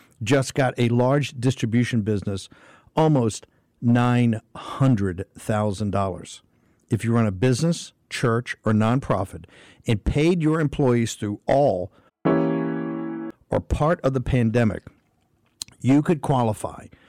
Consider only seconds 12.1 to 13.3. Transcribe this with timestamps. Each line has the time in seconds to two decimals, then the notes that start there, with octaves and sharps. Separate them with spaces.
12.25 E3 A#3 C#4 E4 G4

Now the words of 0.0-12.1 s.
just got a large distribution business almost $900,000. If you run a business, church, or nonprofit and paid your employees through all